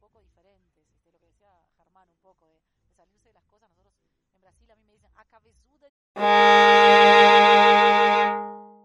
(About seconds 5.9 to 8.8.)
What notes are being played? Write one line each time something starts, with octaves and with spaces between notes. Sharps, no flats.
G#3 A#4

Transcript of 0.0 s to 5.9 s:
poco diferentes, este, lo que decía Germán un poco, de, de, salirse de las cosas. Nosotros en Brasil a mí me dicen a cabezuda